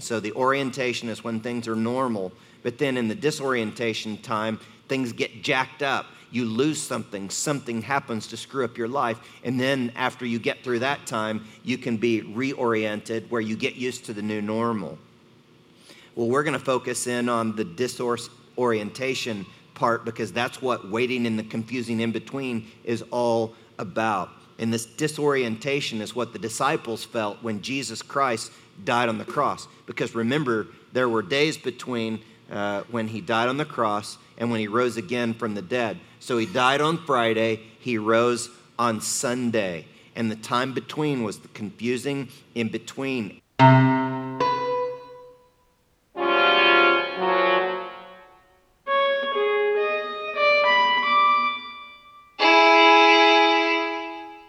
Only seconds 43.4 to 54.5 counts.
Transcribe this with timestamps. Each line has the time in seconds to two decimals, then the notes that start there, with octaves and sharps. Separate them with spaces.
43.59 C3
44.40 B4
46.17 G#2 B2 F3 G3 C#4 F4
47.17 A#2 D3 F3 F#3
48.88 C#5
49.34 G#4
49.77 D#5
50.35 D5
50.65 B5
51.05 D6
52.39 E4 G#4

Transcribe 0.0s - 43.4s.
So the orientation is when things are normal, but then in the disorientation time, things get jacked up. You lose something, something happens to screw up your life. And then after you get through that time, you can be reoriented where you get used to the new normal. Well, we're going to focus in on the disorientation part because that's what waiting in the confusing in between is all about. And this disorientation is what the disciples felt when Jesus Christ died on the cross. Because remember, there were days between uh, when he died on the cross and when he rose again from the dead. So he died on Friday, he rose on Sunday. And the time between was the confusing in between.